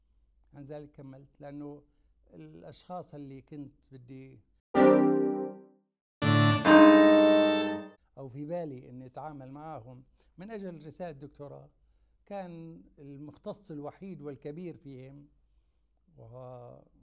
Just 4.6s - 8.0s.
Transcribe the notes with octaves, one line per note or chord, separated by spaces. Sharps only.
E3 G3 C4 D4 G4 A#4
A2 D3 D4
G2 G#3 D#4 A4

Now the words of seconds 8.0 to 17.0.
أو في بالي إني أتعامل معهم من أجل رسالة دكتوراه كان المختص الوحيد والكبير فيهم وهو